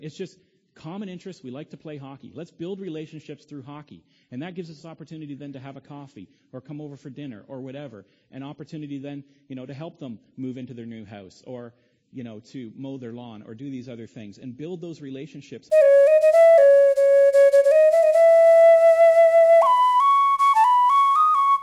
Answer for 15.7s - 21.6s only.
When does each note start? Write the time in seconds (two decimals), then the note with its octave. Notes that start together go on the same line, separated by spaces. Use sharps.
15.72 D#5
15.81 C#5
16.07 D#5
16.21 D#5
16.33 E5
16.58 C#5
16.96 C#5
17.33 C#5
17.52 C#5
17.64 C#5
17.71 D#5
17.92 E5
18.03 D#5
18.13 E5
19.62 C#6
19.66 B5
20.00 C#6
20.39 C#6
20.55 A5
20.64 B5
20.90 C#6
21.16 D#6
21.35 C#6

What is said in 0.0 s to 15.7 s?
It's just common interest. We like to play hockey. Let's build relationships through hockey. And that gives us opportunity then to have a coffee or come over for dinner or whatever. An opportunity then, you know, to help them move into their new house or you know, to mow their lawn or do these other things and build those relationships